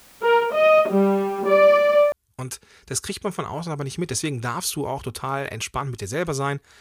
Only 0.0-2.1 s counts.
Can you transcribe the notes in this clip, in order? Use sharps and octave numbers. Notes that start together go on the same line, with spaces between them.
A#4
D#5
G3
D5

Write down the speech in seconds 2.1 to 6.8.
Und das kriegt man von außen aber nicht mit. Deswegen darfst du auch total entspannt mit dir selber sein,